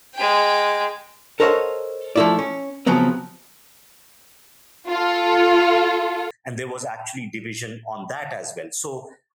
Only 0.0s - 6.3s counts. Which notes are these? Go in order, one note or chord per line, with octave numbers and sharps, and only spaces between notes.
G#3 G5
A4 A#4 C5 C#5 D#5 F#5
F3 A3 A#3 E4 F4 D5
C#4
C#3 F3 F#3 B3 C4
F4 A4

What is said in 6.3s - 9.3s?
And there was actually division on that as well. So